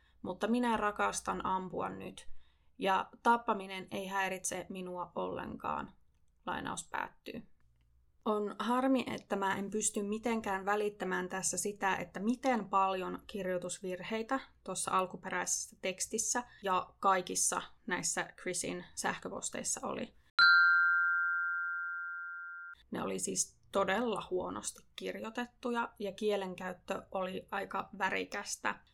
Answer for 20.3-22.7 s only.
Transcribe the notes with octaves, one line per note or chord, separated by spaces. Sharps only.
F6 G6